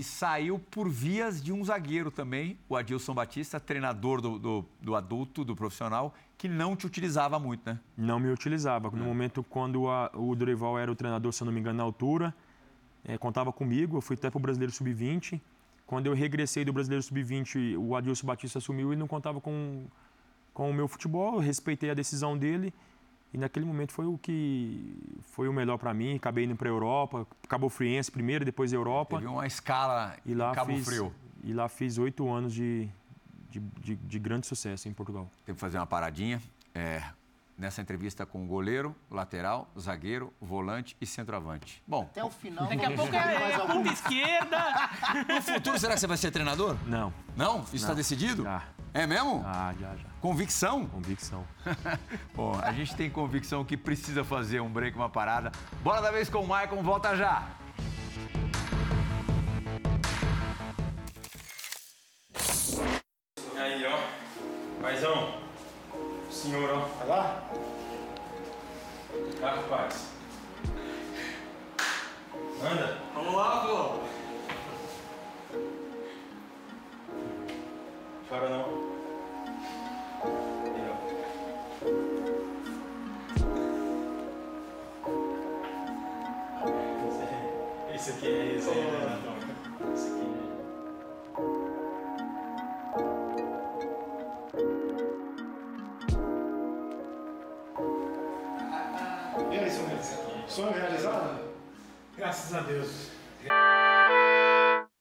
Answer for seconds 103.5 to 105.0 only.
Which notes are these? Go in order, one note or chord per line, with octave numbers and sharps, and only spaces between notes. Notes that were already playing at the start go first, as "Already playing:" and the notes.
Already playing: A3 G4 D5 G5
A3 E4 B4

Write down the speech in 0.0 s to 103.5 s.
E saiu por vias de um zagueiro também, o Adilson Batista, treinador do, do, do adulto, do profissional, que não te utilizava muito, né? Não me utilizava. No é. momento quando a, o Dorival era o treinador, se eu não me engano, na altura, é, contava comigo. Eu fui até para o Brasileiro Sub-20. Quando eu regressei do Brasileiro Sub-20, o Adilson Batista assumiu e não contava com, com o meu futebol. Eu respeitei a decisão dele e naquele momento foi o que foi o melhor para mim. Acabei indo para a Europa, Cabo Friense primeiro, depois Europa. Teve uma escala e lá Cabo fiz, Frio. E lá fiz oito anos de, de, de, de, grande sucesso em Portugal. Tem que fazer uma paradinha. É, nessa entrevista com o goleiro, lateral, zagueiro, volante e centroavante. Bom, até o final. Daqui a pouco é, é ponta esquerda. No futuro, será que você vai ser treinador? Não. Não? Isso está decidido? Já. É mesmo? Ah, já, já. Convicção? Convicção. Bom, a gente tem convicção que precisa fazer um break, uma parada. Bora da vez com o Maicon, volta já. E aí, ó. Paizão. Senhor, ó. Vai lá? Vai, rapaz. Anda. Vamos lá, pô. Chora não. Ó. Esse aqui é resenha, né, Esse aqui Sonho realizado? Graças a Deus.